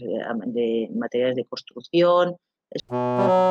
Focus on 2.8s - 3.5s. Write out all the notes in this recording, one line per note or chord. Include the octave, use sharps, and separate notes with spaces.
B2
G3
F#3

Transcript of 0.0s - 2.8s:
de, materiales de construcción, el